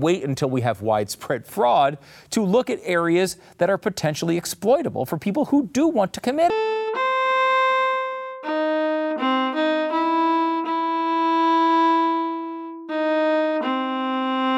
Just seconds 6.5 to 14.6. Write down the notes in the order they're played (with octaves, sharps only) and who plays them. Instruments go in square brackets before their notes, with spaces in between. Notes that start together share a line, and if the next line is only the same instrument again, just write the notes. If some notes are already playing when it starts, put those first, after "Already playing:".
Already playing: [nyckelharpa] A4
C5
D#4
C4
D#4
E4
E4
D#4
C4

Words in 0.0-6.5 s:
wait until we have widespread fraud to look at areas that are potentially exploitable for people who do want to commit